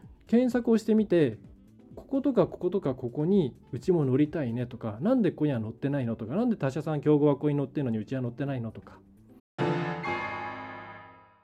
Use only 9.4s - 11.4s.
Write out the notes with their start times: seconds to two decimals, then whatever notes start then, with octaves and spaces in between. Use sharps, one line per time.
9.58 F2 D3 E3 F3
10.03 G#1 F2 G#5 C#6 C7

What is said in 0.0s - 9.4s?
検索をしてみてこことかこことかここにうちも乗りたいねとか何でここには乗ってないのとか何で他社さん競合はここに乗ってるのにうちは乗ってないのとか